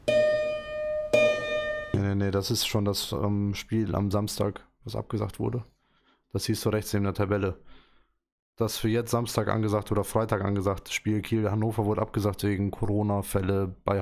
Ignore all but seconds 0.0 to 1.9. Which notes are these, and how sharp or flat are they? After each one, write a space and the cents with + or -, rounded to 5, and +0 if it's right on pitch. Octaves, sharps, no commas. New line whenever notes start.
D#5 -35
D#5 -45